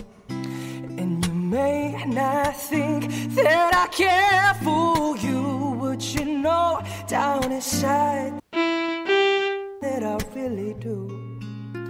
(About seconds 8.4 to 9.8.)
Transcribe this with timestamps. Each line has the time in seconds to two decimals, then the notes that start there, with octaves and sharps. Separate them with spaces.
8.54 E4
9.07 G4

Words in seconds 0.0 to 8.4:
And you may not think that I care for you, but you know down inside